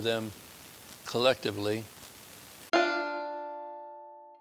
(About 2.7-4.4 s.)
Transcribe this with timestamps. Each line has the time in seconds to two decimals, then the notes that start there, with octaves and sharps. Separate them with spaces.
2.73 D4 F4 F5